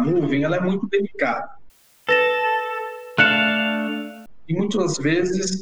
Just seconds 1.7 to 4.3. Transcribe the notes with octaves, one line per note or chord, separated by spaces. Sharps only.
A4 B4 A#6 E7
A3 D4 F5 F#6 C#7 E7